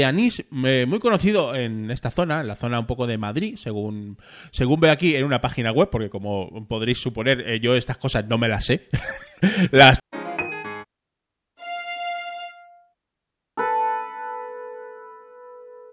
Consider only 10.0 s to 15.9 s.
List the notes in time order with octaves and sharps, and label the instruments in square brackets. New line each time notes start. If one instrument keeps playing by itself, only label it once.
[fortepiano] F3 G#3 C#4 [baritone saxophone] D#4
[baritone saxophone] E3 [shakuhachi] F5
[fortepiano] D#3 [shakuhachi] F4 [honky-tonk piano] D#7
[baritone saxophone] G#4 [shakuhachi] A5
[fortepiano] G#2 [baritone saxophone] G#4
[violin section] F5
[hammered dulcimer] A4 B4